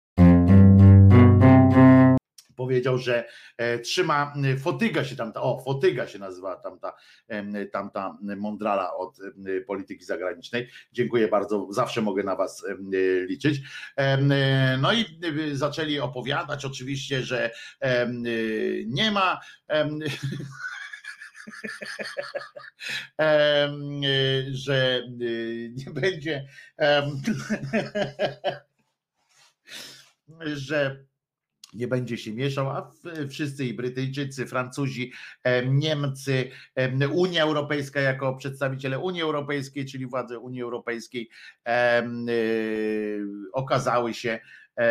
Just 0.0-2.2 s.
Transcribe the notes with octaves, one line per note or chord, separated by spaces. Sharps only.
F2
G2
G2
B2
C3
C3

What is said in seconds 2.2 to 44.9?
powiedział, że e, trzyma, Fotyga się tamta, o Fotyga się nazywa tamta, tamta mądrala od polityki zagranicznej. Dziękuję bardzo, zawsze mogę na was liczyć. No i zaczęli opowiadać oczywiście, że nie ma że nie będzie że nie będzie się mieszał, a wszyscy i Brytyjczycy, Francuzi, Niemcy, Unia Europejska jako przedstawiciele Unii Europejskiej, czyli władze Unii Europejskiej okazały się